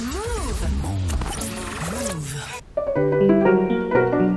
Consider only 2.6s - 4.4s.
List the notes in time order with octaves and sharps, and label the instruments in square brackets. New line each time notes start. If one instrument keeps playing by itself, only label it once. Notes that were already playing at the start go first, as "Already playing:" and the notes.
[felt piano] D5
C#5
[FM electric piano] D3 [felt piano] G4 B4
[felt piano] G4 B4
[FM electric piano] G3
[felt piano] E4 G4
G4
[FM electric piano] F#3 [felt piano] F#4 A#4
[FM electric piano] A#3
[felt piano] B4
[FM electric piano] B2 [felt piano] F#4 A#4
[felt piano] D4 F#4
[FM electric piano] F#3